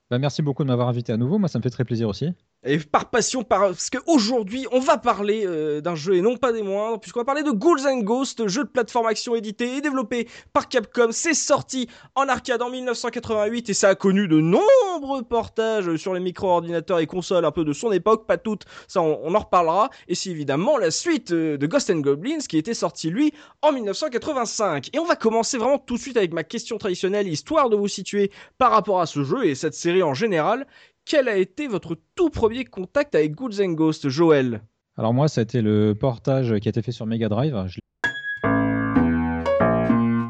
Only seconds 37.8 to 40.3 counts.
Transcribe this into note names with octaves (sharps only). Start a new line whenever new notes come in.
G#6
A1
E2
C#5
A#1
A#2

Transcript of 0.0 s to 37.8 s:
Bah, merci beaucoup de m'avoir invité à nouveau, moi ça me fait très plaisir aussi. Et par passion, par... parce qu'aujourd'hui, on va parler euh, d'un jeu et non pas des moindres, puisqu'on va parler de Ghouls and Ghosts, jeu de plateforme action édité et développé par Capcom. C'est sorti en arcade en 1988 et ça a connu de nombreux portages sur les micro-ordinateurs et consoles un peu de son époque, pas toutes, ça on, en reparlera. Et c'est évidemment la suite euh, de Ghost and Goblins qui était sorti lui en 1985. Et on va commencer vraiment tout de suite avec ma question traditionnelle, histoire de vous situer par rapport à ce jeu et cette série en général. Quel a été votre tout premier contact avec Ghouls and Ghosts, Joël? Alors moi ça a été le portage qui a été fait sur Mega Drive, je